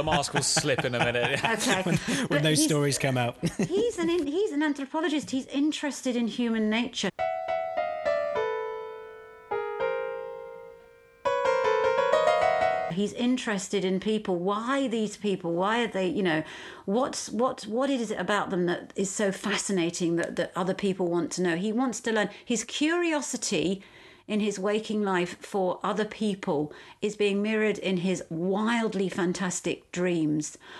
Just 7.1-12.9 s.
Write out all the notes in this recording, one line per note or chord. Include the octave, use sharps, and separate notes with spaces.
E5 F#5
E5 F#5
D#5 F5
D5 E5
A4 B4
G#4 A#4
A#4 C5
B4 C#5
A#4 C5
A4 B4
A#4 C5
B4 C#5
C#5 D#5
D#5 F5
E5 F#5
E5 F#5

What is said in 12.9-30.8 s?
He's interested in people. Why these people? Why are they? You know, what's what what is it about them that is so fascinating that that other people want to know? He wants to learn. His curiosity in his waking life for other people is being mirrored in his wildly fantastic dreams.